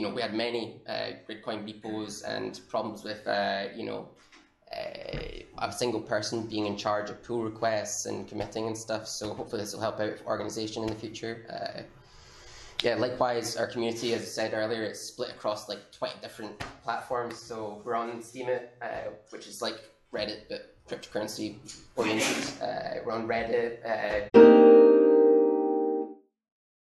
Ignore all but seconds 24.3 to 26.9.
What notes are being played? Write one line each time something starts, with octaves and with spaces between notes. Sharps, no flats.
A#3 C4 D4 D#4 G4 A#4